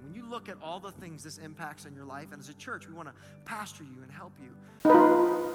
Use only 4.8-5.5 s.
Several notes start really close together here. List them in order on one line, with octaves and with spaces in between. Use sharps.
D#4 B4 F4